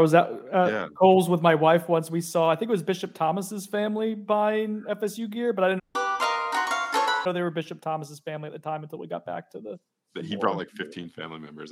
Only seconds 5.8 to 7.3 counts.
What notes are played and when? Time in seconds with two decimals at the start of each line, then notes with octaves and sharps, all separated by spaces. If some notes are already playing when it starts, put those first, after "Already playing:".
5.95 G4 B4 D6
6.20 A#4 D#5 F5 C6
6.52 D#4 F#4 C6
6.67 F5 C#6
6.92 F4 A4 C5 C#5
7.07 F#5 B5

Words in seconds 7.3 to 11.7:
know they were Bishop Thomas's family at the time until we got back to the. He brought like 15 family members.